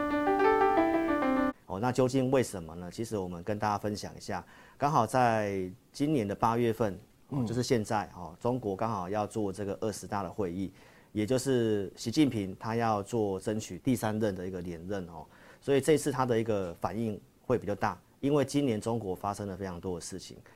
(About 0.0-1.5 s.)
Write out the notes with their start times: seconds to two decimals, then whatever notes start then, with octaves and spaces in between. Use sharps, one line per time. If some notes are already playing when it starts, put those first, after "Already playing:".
Already playing: D4
0.10 D4
0.27 G4
0.39 G4
0.44 A4
0.61 G4
0.77 E4
0.94 E4
1.08 D4
1.22 C4
1.36 D4